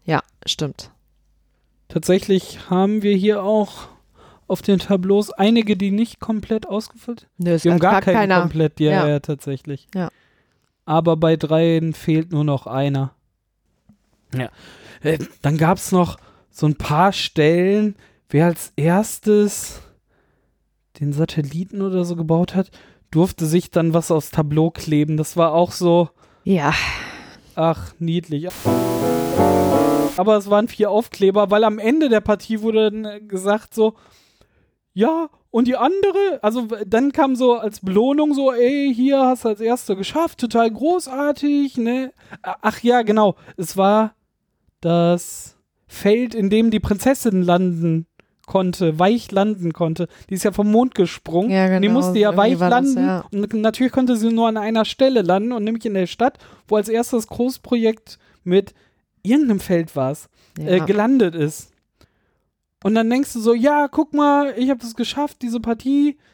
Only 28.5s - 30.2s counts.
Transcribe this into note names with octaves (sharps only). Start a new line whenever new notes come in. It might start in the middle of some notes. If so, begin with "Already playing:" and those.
B2 G3 B3 E4
C#3 E3 B3
F#2 C#3 F#3 A#3 D4
D3 A#3 C#4 E4